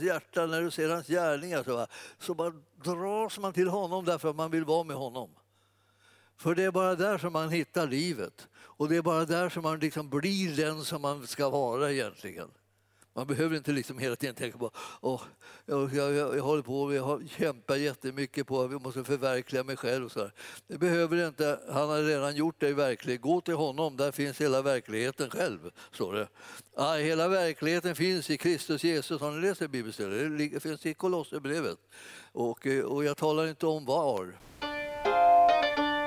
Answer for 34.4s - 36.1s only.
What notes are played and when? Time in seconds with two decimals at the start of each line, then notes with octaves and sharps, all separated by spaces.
34.62 D4 D5
35.05 F4 G#4 C5 F5
35.49 D#4 D#5
35.62 D4 D5
35.77 D4 D5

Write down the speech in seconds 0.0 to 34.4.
hjärta, när du ser hans gärningar så, så bara dras man till honom därför att man vill vara med honom. För det är bara där som man hittar livet. Och det är bara där som man liksom blir den som man ska vara egentligen. Man behöver inte liksom hela tiden tänka på oh, jag, jag, jag, jag håller på jag kämpar jättemycket på att måste förverkliga mig själv. Och så här. Det behöver inte, han har redan gjort dig verklig. Gå till honom, där finns hela verkligheten själv. Står det. Ja, hela verkligheten finns i Kristus Jesus. Har ni läst det bibelstället? Det finns i Kolosserbrevet. Och, eh, och jag talar inte om var,